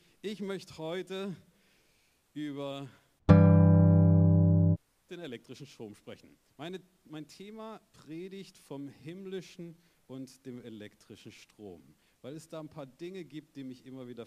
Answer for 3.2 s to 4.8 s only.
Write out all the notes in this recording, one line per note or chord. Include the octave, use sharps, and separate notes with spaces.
G2 E3 G3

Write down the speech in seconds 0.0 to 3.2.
ich möchte heute über